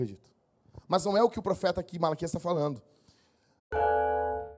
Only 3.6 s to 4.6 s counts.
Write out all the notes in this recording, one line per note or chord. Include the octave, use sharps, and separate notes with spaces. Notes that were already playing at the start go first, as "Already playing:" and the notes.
D#2 C4 A4 B4 D5 F5 G#5 F#6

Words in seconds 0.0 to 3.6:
acredito. Mas não é o que o profeta aqui, Malaquias, está falando.